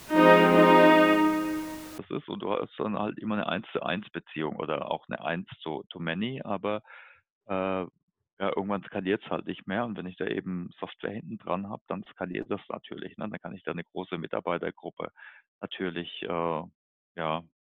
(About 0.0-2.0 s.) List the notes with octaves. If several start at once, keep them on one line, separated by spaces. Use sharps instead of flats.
F3 G#3 C4 D#4
D#4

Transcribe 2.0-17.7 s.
das ist und du hast dann halt immer eine 1 zu 1 Beziehung oder auch eine 1 zu, to many, aber äh, ja, irgendwann skaliert es halt nicht mehr und wenn ich da eben Software hinten dran habe, dann skaliert das natürlich. Ne? Dann kann ich da eine große Mitarbeitergruppe natürlich äh, ja,